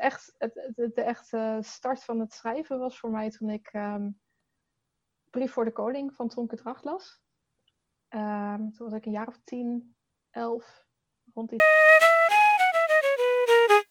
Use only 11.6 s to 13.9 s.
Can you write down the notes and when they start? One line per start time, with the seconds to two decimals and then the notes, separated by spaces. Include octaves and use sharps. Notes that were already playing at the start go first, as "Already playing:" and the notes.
Already playing: D#5
12.01 E5
12.30 G#5
12.59 F#5
12.73 E5
12.88 D#5
13.02 C#5
13.18 B4
13.47 A#4
13.69 G#4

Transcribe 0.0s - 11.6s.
echt, het, de echte start van het schrijven was voor mij toen ik um, Brief voor de Koning van Tonke Dracht las. Um, toen was ik een jaar of tien, elf, rond die